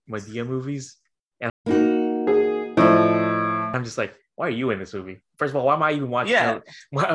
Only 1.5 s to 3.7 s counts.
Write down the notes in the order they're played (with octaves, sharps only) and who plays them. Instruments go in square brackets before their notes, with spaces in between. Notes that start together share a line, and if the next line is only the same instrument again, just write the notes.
[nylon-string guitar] A#3 D#4 F#4
[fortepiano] G#4
[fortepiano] A2 F3 [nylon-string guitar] D5 D#5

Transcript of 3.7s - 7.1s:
I'm just like, why are you in this movie? First of all, why am I even watching Yeah. a,